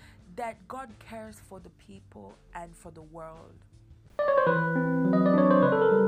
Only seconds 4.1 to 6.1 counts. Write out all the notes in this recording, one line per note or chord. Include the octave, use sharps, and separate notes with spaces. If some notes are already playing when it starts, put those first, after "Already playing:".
D5
C#5
C5
E3 B4
C4
F#3
D#5
D5
D4 C#5
C5
C#3 B4
A4
A#4
G3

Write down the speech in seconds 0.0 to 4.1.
that God cares for the people and for the world.